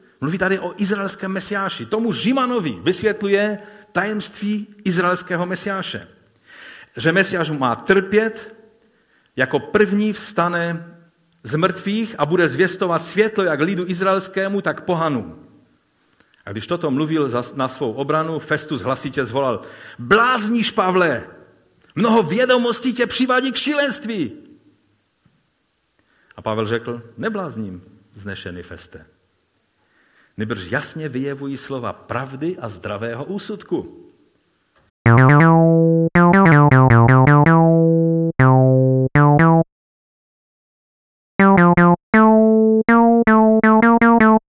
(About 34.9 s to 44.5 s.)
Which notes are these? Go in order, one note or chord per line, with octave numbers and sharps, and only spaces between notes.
A#2
C3
D3
E3
F3
G3
E3
D3
C3
A#2
C3
D3
E3
C3
D3
E3
G3
F3
F3
A3
A#3
A3
A3
A#3
A#3
A3